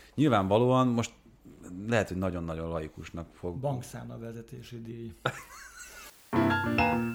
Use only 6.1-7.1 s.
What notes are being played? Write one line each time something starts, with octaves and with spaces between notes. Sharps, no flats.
G2 C3 A#3 E4
A5 F6 G#6
A#2 D4
D#2 B4 F5 G#5 A#5 E7
A#2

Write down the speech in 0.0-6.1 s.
nyilvánvalóan most lehet, hogy nagyon-nagyon laikusnak fog. Bankszámla vezetési díj.